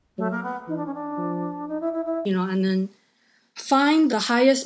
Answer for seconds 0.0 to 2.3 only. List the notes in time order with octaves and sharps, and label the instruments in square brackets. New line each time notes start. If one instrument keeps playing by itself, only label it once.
[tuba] F#3 [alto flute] A3
[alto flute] A#3
B3
[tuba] E3 [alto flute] D#4
[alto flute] D4
C#4
D4
[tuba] F3
[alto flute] D#4
E4
E4
E4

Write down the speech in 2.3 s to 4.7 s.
you know, and then find the highest